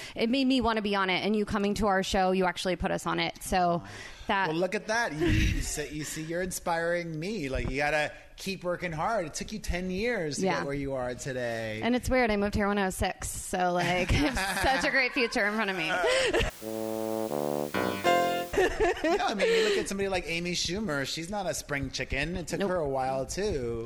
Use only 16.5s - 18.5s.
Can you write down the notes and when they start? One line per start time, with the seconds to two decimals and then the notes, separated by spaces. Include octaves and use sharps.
16.62 A2
17.29 D2
17.74 B1 G2
18.04 F1 F4 C5 F5